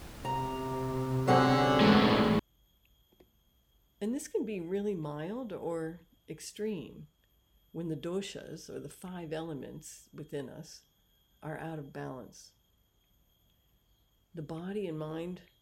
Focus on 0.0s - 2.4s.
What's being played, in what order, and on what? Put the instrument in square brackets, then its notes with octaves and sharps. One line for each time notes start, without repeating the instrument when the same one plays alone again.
[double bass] C3 [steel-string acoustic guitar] A#5
[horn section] F#2 D3 [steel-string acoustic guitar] F#3 C4 G#4
[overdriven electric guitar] A2 G#3 [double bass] E3